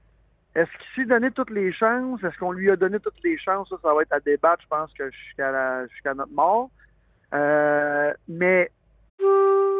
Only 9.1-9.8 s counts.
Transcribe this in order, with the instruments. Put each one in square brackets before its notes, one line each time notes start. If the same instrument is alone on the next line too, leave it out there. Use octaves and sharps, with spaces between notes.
[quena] G4